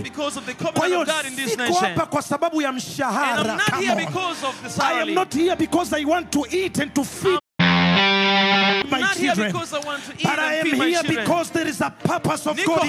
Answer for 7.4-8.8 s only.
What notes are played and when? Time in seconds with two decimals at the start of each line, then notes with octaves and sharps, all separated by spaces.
7.60 F2
7.96 G3 G4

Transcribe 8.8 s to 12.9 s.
I'm my children but I am here because there is a purpose of Niko God